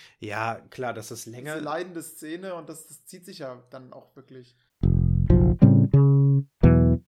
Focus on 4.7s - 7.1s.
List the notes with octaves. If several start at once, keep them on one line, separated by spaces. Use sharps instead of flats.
F1
F#1 B1 F3
A2 C#3 G3 C4
C#3
E2 B2 E3 F#3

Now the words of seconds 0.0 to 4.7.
ja, klar, das ist länger. Diese leidende Szene und das, das zieht sich ja dann auch wirklich.